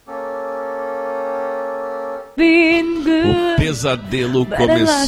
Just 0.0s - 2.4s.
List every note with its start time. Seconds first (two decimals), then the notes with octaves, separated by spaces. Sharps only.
0.07 A#3 C#4 G4 A4